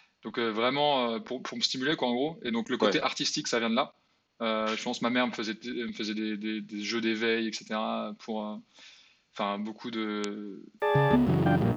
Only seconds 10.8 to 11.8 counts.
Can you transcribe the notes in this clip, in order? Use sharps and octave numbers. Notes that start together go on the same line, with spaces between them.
G#4 D5 A5
C#3
C#2 B3
F#2 C#3 E3 F#3
D4 F4 G5
A#1 F2 A#2 G3